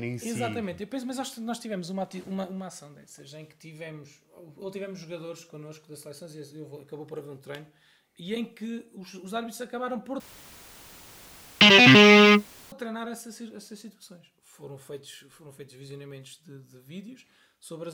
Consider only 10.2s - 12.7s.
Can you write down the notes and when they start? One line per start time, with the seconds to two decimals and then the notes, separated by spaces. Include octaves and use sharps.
11.62 G#3
11.70 G3
11.78 B3
11.86 C3
11.95 G#3